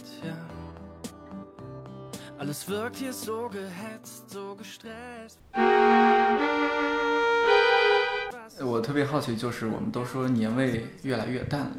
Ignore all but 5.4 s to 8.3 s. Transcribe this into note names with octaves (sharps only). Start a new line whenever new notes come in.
A#3 F#4 G#4 G5
D4 A#4
G#4 B4 G5